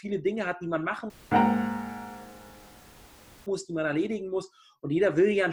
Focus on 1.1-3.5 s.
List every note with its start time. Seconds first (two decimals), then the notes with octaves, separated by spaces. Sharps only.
1.31 G#2 A#3 F#5 G5 A#5